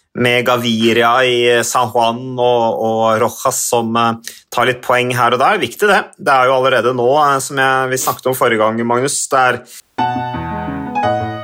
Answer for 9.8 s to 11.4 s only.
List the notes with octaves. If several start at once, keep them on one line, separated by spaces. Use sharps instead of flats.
B2 F#5 A5
B2
E2
G#3
C#3
B3
G#5
A2 D#5 F#5
A2